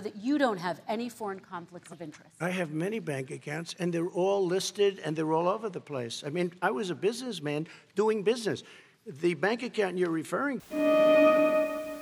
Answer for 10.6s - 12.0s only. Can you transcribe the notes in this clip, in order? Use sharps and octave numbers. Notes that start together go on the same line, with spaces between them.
D4 D#5